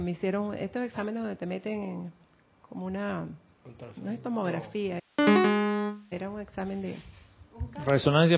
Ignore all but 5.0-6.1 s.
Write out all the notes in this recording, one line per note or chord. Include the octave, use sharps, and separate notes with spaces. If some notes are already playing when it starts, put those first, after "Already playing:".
D4
G#3
F#4
G#3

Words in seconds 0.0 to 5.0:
me hicieron estos exámenes donde te meten en como una no es tomografía,